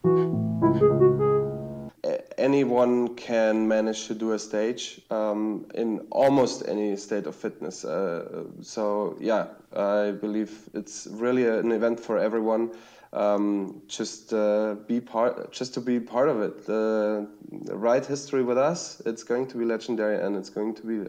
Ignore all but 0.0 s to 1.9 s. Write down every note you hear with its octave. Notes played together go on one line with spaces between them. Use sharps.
E3 F#4
A2
C#2 E4
G#4
C#2
F#4
G#4